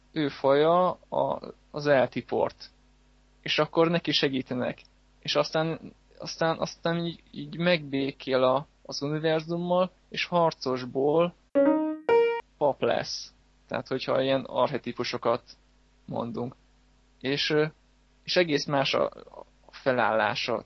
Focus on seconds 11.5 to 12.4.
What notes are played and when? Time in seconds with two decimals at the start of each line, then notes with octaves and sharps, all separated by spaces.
11.55 C#4
11.65 D#4
12.09 A#4